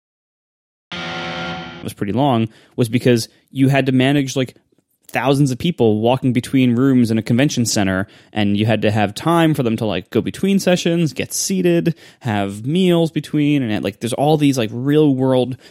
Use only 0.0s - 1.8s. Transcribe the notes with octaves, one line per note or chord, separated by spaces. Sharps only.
E2 F3